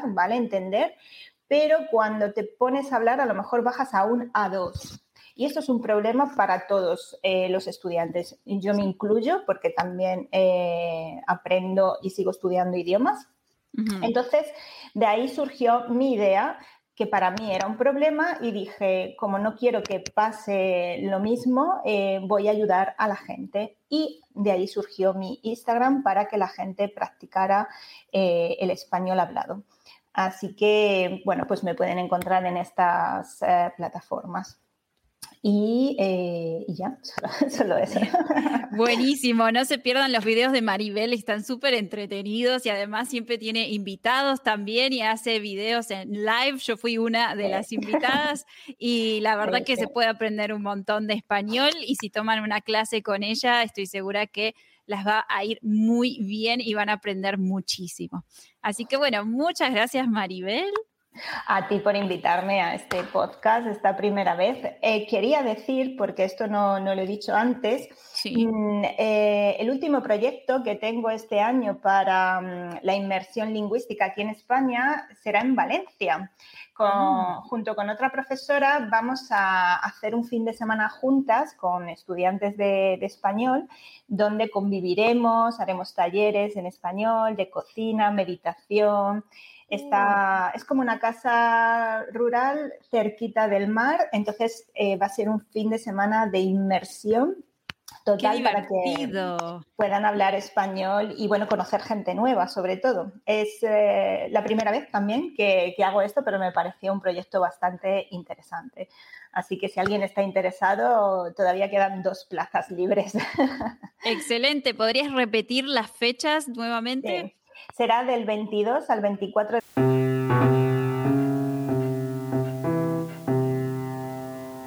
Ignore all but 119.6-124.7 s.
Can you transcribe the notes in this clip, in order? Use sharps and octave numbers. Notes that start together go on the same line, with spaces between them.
C3
B2
C3
C#3
C3
C3
E3
C3